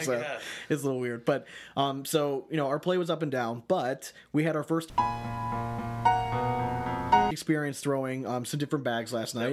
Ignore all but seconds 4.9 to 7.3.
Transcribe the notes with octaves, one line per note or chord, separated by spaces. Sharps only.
A#2 G#5 B5
A#2
A#2
A#2
A#3 F#5 A#5
B2
F2
F2
G#3 F#5 A#5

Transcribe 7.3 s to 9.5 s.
experience throwing um some different bags last night.